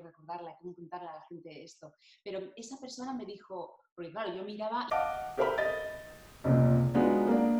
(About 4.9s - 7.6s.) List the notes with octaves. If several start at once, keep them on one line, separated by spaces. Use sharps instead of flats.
D#5 F5 F#5 A5 D6
G4 A4 A#4 C5 E5 B5
D#5 A6
F1 C#2 A#2
F#3 G#3 B3 D4 D#4 F4
A#3 D4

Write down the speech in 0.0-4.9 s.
recordarla, hay que contarle a la gente esto. Pero esa persona me dijo, porque claro, yo miraba